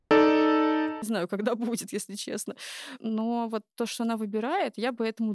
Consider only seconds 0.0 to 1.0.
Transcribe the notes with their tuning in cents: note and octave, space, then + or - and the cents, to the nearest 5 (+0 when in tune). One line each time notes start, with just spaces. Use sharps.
D#4 +0 A4 +0 D5 -5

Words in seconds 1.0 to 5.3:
знаю, когда будет, если честно. Но вот то, что она выбирает, я бы этому